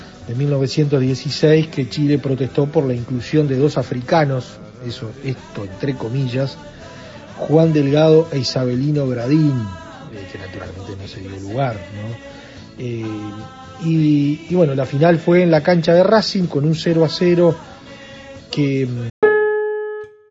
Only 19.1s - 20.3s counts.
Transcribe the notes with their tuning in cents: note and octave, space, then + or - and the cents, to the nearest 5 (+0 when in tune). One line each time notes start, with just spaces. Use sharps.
G#4 +35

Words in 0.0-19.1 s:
de 1916 que Chile protestó por la inclusión de dos africanos, eso, esto entre comillas, Juan Delgado e Isabelino Gradín, eh, que naturalmente no se dio lugar, ¿no? Eh, y, bueno, la final fue en la cancha de Racing con un 0 a 0 que,